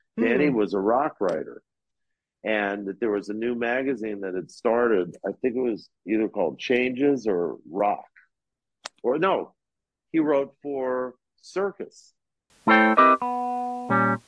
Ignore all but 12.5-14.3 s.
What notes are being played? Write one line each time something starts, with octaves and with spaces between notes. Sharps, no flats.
A3 E4 A4 C5 C#5 G5
C4 E4 G4 A#4 B4 D#5
B3
A#2 G3 C#4